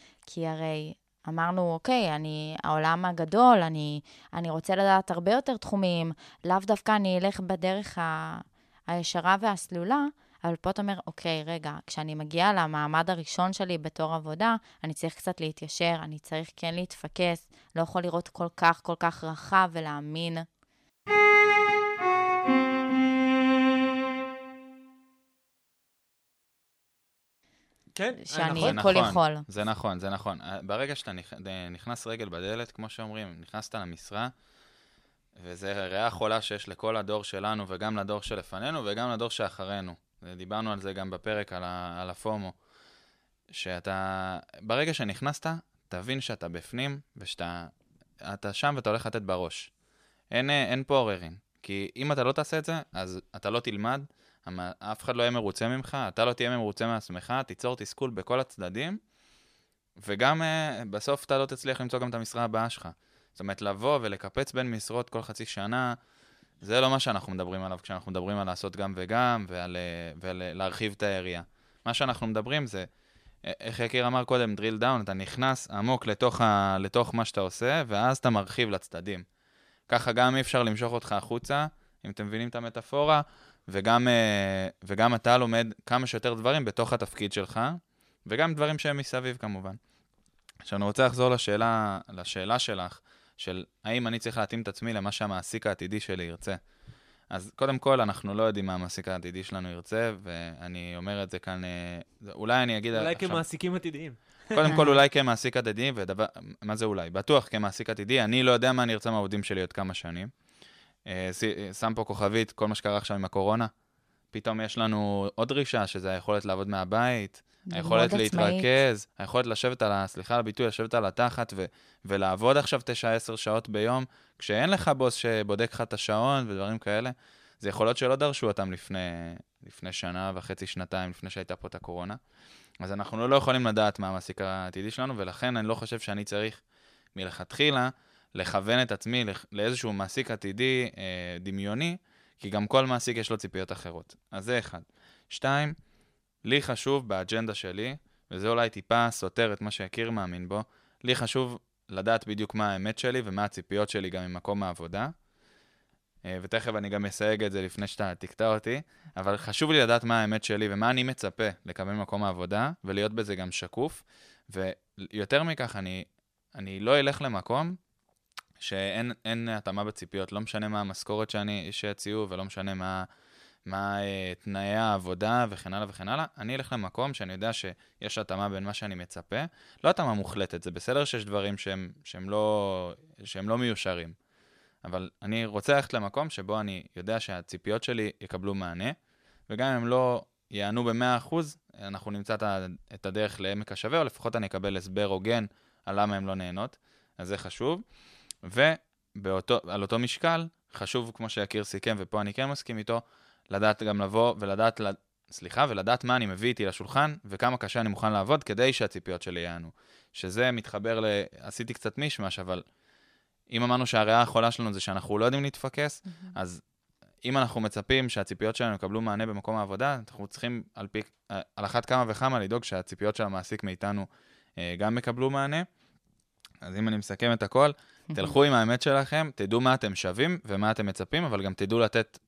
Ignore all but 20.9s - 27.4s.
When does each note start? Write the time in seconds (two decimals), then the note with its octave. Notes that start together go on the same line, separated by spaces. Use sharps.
21.09 G#4
22.00 F#4
22.45 C4
22.89 C4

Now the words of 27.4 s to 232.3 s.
כן, שאני נכון. הכל נכון, יכול. זה נכון, זה נכון. אה, ברגע שאתה ד- נכנס רגל בדלת, כמו שאומרים, נכנסת למשרה, וזה ריאה חולה שיש לכל הדור שלנו, וגם לדור שלפנינו, וגם לדור שאחרינו. דיברנו על זה גם בפרק, על, ה- על הפומו. שאתה, ברגע שנכנסת, תבין שאתה בפנים, ושאתה אתה שם ואתה הולך לתת בראש. אין, אה, אין פה עוררין. כי אם אתה לא תעשה את זה, אז אתה לא תלמד, אף אחד לא יהיה מרוצה ממך, אתה לא תהיה מרוצה מעצמך, תיצור תסכול בכל הצדדים, וגם uh, בסוף אתה לא תצליח למצוא גם את המשרה הבאה שלך. זאת אומרת, לבוא ולקפץ בין משרות כל חצי שנה, זה לא מה שאנחנו מדברים עליו כשאנחנו מדברים על לעשות גם וגם, ועל, אה, ועל אה, את היריעה. מה שאנחנו מדברים זה, אה, איך יקיר אמר קודם, drill down, אתה נכנס עמוק לתוך, ה, לתוך מה שאתה עושה, ואז אתה מרחיב לצדדים. ככה גם אי אפשר למשוך אותך החוצה, אם אתם מבינים את המטאפורה, וגם, אה, וגם אתה לומד כמה שיותר דברים בתוך התפקיד שלך, וגם דברים שהם מסביב כמובן. עכשיו אני רוצה לחזור לשאלה, לשאלה שלך, של האם אני צריך להתאים את עצמי למה שהמעסיק העתידי שלי ירצה. אז קודם כל, אנחנו לא יודעים מה המעסיק העתידי שלנו ירצה, ואני אומר את זה כאן, אה, אולי אני אגיד... אולי עכשיו- כמעסיקים עתידיים. קודם כל, אולי כמעסיק עתידי, ודבר, מה זה אולי? בטוח כמעסיק עתידי, אני לא יודע מה אני ארצה מהעובדים שלי עוד כמה שנים. אה, ש- שם פה כוכבית, כל מה שקרה עכשיו עם הקורונה. פתאום יש לנו עוד דרישה, שזה היכולת לעבוד מהבית, היכולת עצמאית. להתרכז, היכולת לשבת על ה... סליחה על הביטוי, לשבת על התחת ו- ולעבוד עכשיו 9-10 שעות ביום, כשאין לך בוס שבודק לך את השעון ודברים כאלה. זה יכולות שלא דרשו אותם לפני, לפני שנה וחצי, שנתיים, לפני שהייתה פה את הקורונה. אז אנחנו לא יכולים לדעת מה המעסיק העתידי שלנו, ולכן אני לא חושב שאני צריך מלכתחילה לכוון את עצמי לאיזשהו מעסיק עתידי אה, דמיוני, כי גם כל מעסיק יש לו ציפיות אחרות. אז זה אחד. שתיים, לי חשוב באג'נדה שלי, וזה אולי טיפה סותר את מה שיקיר מאמין בו, לי חשוב לדעת בדיוק מה האמת שלי ומה הציפיות שלי גם ממקום העבודה. אה, ותכף אני גם אסייג את זה לפני שאתה תקטע אותי, אבל חשוב לי לדעת מה האמת שלי ומה אני מצפה לקבל ממקום העבודה, ולהיות בזה גם שקוף. ויותר מכך, אני, אני לא אלך למקום שאין אין התאמה בציפיות, לא משנה מה המשכורת שיציעו ולא משנה מה, מה אה, תנאי העבודה וכן הלאה וכן הלאה, אני אלך למקום שאני יודע שיש התאמה בין מה שאני מצפה, לא התאמה מוחלטת, זה בסדר שיש דברים שהם, שהם, לא, שהם לא מיושרים, אבל אני רוצה ללכת למקום שבו אני יודע שהציפיות שלי יקבלו מענה, וגם אם הם לא יענו ב-100%, אנחנו נמצא את הדרך לעמק השווה, או לפחות אני אקבל הסבר הוגן על למה הן לא נהנות, אז זה חשוב. ועל אותו משקל, חשוב, כמו שיקיר סיכם, ופה אני כן מסכים איתו, לדעת גם לבוא ולדעת, סליחה, ולדעת מה אני מביא איתי לשולחן, וכמה קשה אני מוכן לעבוד כדי שהציפיות שלי יענו. שזה מתחבר ל... עשיתי קצת מישמש, אבל אם אמרנו שהריאה החולה שלנו זה שאנחנו לא יודעים להתפקס, אז אם אנחנו מצפים שהציפיות שלנו יקבלו מענה במקום העבודה, אנחנו צריכים על, פי, על אחת כמה וכמה לדאוג שהציפיות של המעסיק מאיתנו אה, גם יקבלו מענה. אז אם אני מסכם את הכל, תלכו עם האמת שלכם, תדעו מה אתם שווים ומה אתם מצפים, אבל גם תדעו לתת